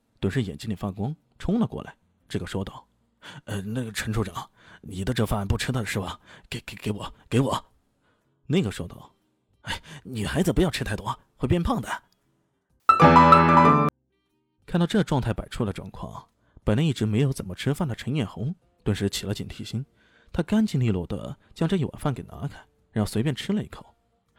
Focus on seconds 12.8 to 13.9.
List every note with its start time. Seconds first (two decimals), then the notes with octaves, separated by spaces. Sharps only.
12.89 E6
13.00 E2 E3 B3 D6
13.16 B5
13.32 E6
13.49 D6
13.57 B5
13.64 D3 A3 D6